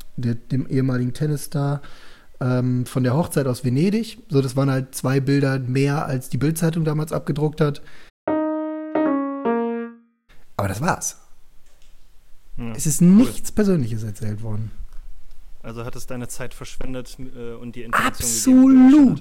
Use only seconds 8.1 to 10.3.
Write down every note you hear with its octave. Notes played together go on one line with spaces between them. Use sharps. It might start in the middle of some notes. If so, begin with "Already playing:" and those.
D#4
D#4
C#4
A#3